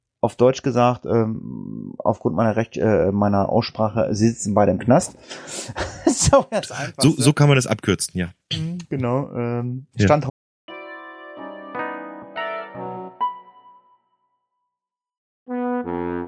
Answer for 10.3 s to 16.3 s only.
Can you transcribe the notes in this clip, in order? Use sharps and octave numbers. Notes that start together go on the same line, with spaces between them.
E4 F#4 C5 D5
G3 C#4 D#4
E3 B3 D#4 B5 C#6
A4 A#4 D5 E5 F#5 A#5
B2 F#3 C#4
B5
B3
F2